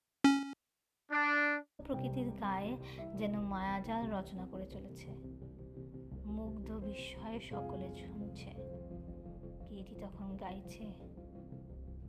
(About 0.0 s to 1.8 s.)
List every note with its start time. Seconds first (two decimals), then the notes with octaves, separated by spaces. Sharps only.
0.24 C#4
1.12 D4